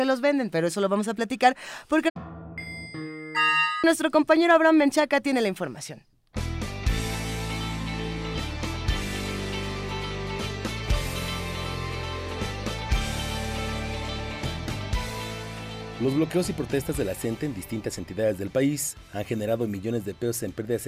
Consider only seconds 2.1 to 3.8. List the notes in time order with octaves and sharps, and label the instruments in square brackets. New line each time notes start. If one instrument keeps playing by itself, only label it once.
[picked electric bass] D1 E2
[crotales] C7
[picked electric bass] D#3
[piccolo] A#5 [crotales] D#6 G#6 B6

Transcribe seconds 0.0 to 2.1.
los venden, pero eso lo vamos a platicar porque